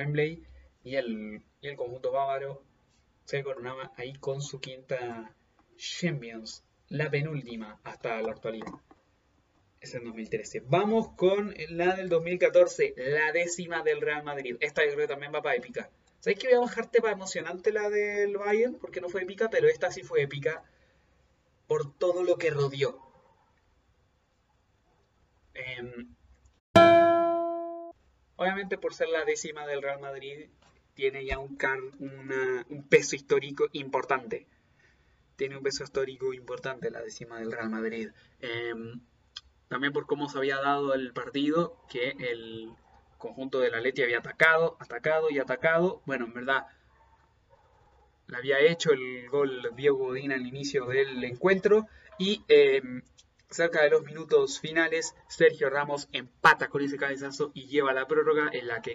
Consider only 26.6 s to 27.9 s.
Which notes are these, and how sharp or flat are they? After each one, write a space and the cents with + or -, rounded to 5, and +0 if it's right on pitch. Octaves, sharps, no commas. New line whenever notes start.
E4 +45 G5 +0